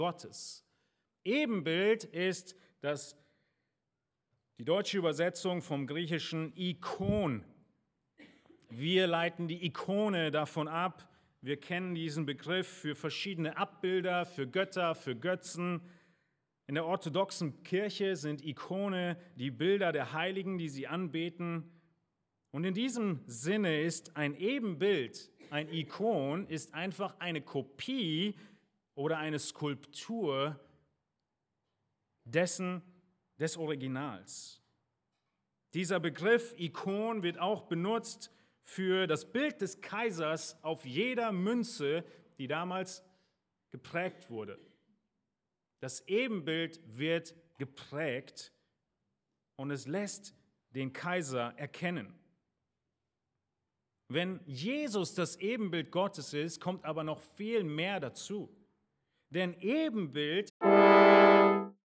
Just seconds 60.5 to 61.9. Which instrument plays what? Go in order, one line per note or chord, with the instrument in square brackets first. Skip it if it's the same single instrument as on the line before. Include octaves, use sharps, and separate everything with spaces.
[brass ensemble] G3 G#3 B3 E4 G#4 A4